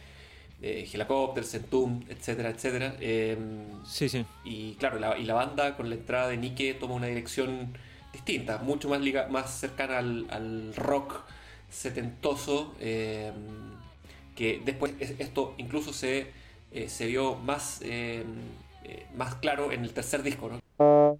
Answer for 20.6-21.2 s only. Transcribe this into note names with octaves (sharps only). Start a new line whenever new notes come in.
D3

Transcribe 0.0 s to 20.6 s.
eh, Helicopters, Entomb, etcétera, etcétera. Em, sí, sí. Y claro, la, y la banda con la entrada de Nike toma una dirección distinta, mucho más, liga, más cercana al, rock setentoso, em, que después esto incluso se, eh, se vio más, em, eh, más claro en el tercer disco, ¿no?